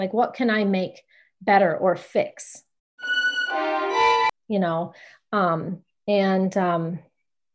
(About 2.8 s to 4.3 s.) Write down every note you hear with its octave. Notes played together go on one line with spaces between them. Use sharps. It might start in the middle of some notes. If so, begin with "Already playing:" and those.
F#6
D#4 F4 G4
A#4 A5 B5 B6 D7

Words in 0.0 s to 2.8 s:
Like what can i make better or fix